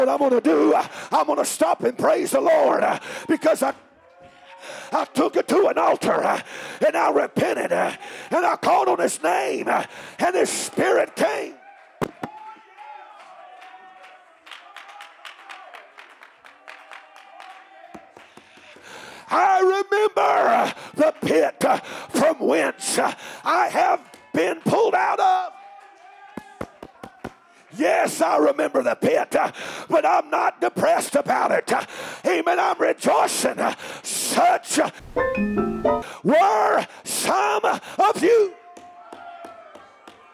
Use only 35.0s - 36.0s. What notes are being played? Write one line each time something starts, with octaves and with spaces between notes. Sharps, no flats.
B4 C5 C6 A6
G#3 D#7
A1 F4 G4 E6
A4 D5 F5 A#5 B5 D#6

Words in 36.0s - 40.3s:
were some of you.